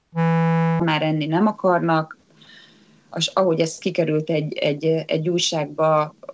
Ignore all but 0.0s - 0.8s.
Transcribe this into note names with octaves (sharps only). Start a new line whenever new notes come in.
E3